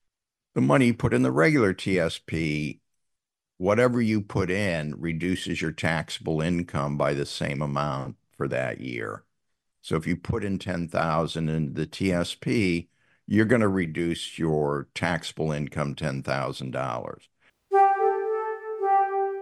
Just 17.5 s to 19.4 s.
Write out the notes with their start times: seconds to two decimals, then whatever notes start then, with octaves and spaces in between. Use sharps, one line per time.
17.72 G4
17.99 A4
18.26 A4
18.80 G4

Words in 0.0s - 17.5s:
the money you put in the regular TSP, whatever you put in reduces your taxable income by the same amount for that year. So if you put in 10,000 in the TSP, you're going to reduce your taxable income $10,000.